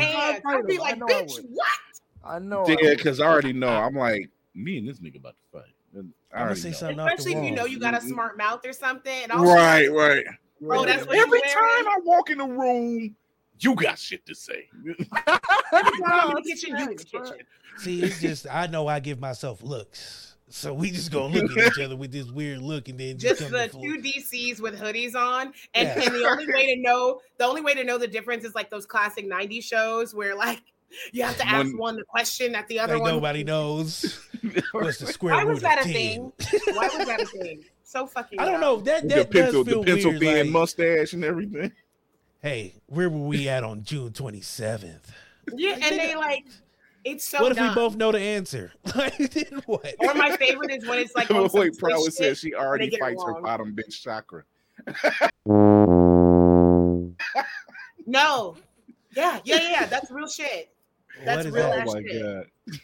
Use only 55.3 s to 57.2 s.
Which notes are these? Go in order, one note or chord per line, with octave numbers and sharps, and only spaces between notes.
G#2
F2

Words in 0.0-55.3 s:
hands. I'd I'd be like, him. I know I bitch, would. what? I know. Yeah, I- because I already know. I'm like, me and this nigga about to fight. I I'm gonna say know. something Especially if you know you got a mm-hmm. smart mouth or something. And all Right, right. Bro, that's what Every time? I walk in the room, you got shit to say. Every time I'm in the kitchen, you in the Facts, bro. kitchen. See, it's just I know I give myself looks, so we just gonna look at each other with this weird look, and then Just the two DCs with hoodies on, and, Yeah. and the only way to know the only way to know the difference is like those classic '90s shows where like you have to ask One- one the question that the other like one. nobody knows what's the square Why root was that a 10. thing? Why was that a thing? So fucking. I don't dumb. know. That the pencil, does the pencil weird. being like, mustache and everything. hey, where were we at on June twenty seventh? Yeah, and they like it's so. what if dumb. we both know the answer? Then what? Or my favorite is when it's like on some Wait, Twitch Prowess shit. says she already fights her bottom bitch chakra.